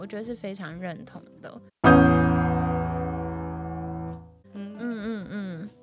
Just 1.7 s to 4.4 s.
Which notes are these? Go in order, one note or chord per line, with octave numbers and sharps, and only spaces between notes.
A1 E2 C#4 D#6 G6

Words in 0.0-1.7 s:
我觉得是非常认同的。